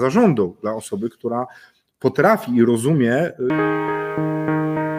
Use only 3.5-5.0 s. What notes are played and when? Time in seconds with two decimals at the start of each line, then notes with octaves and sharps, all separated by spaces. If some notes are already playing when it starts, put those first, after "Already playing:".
Already playing: D#3 D#4
3.59 G#4
3.88 G#4
4.17 D#3
4.48 D#3
4.77 D#4